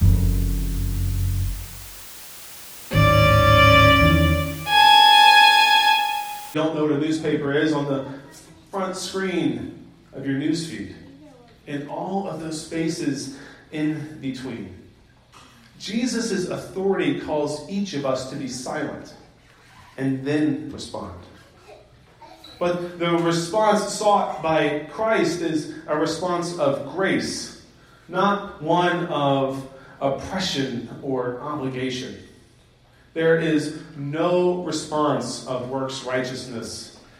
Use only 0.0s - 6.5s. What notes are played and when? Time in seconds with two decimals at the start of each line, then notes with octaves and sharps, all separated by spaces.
0.01 F#1 F2
2.93 D1 G#1 D#3 C#4 D5
4.01 E2 D#3 E3
4.69 G#5 A5